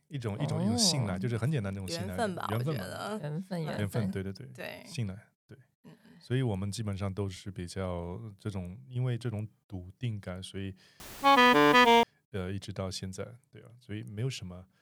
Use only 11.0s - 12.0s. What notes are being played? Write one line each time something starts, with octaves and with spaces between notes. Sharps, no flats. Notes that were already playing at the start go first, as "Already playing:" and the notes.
C#4
B3
D3
B3
A#3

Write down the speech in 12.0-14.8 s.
呃，一直到现在，对啊，所以没有什么